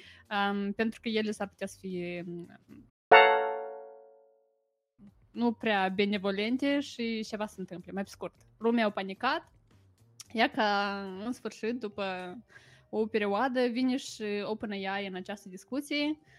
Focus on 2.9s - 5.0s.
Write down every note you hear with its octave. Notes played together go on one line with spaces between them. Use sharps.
A4 C#5 F5 F#5 A5 A#5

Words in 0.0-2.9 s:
um, pentru că ele s-ar putea să fie um,